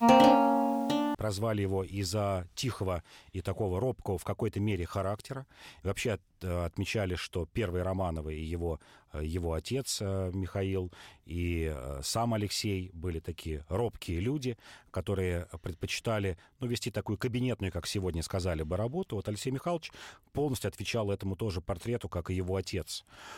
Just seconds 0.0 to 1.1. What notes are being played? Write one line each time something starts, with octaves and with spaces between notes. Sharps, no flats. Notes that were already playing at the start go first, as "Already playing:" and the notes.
Already playing: A#3
C4
C#4 D4
D4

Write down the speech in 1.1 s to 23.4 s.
Прозвали его из-за тихого и такого робкого в какой-то мере характера. И вообще э, отмечали, что первый Романовы и его, э, его отец э, Михаил и сам Алексей были такие робкие люди, которые предпочитали ну, вести такую кабинетную, как сегодня сказали бы, работу. Вот Алексей Михайлович полностью отвечал этому тоже портрету портрету, как и его отец.